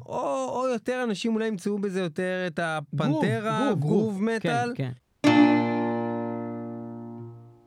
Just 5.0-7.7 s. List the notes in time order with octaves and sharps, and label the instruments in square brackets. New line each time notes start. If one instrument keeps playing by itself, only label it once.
[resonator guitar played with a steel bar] A#2 D4